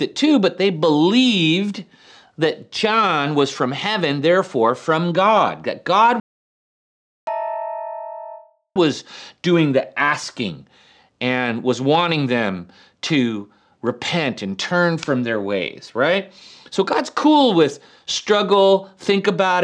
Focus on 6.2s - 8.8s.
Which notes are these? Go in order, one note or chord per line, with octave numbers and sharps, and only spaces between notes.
D#5 E5 A5 A#5